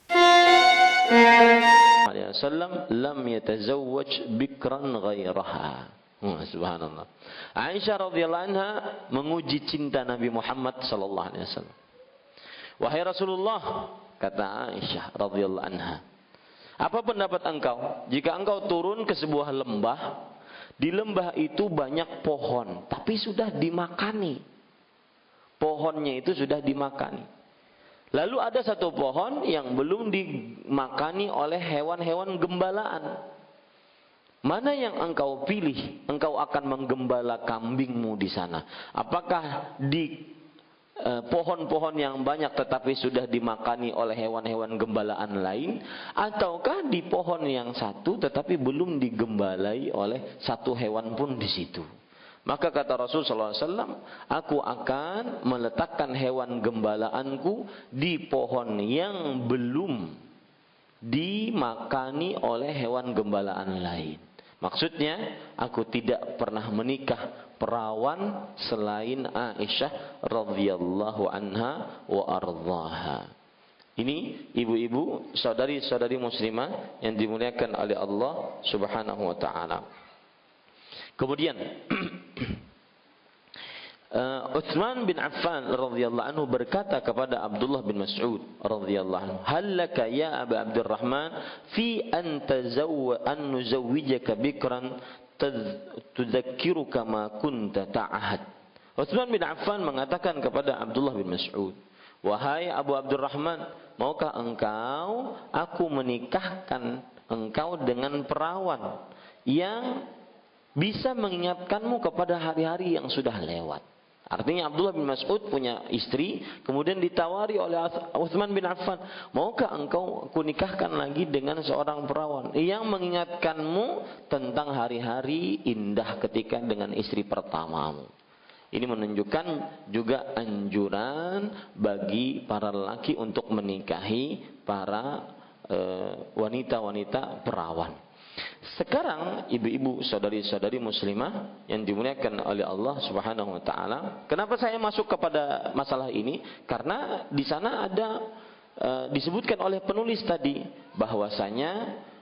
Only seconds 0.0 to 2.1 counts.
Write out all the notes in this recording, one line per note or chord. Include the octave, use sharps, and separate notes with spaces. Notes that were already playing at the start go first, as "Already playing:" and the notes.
F4
F#5
A#3
A#5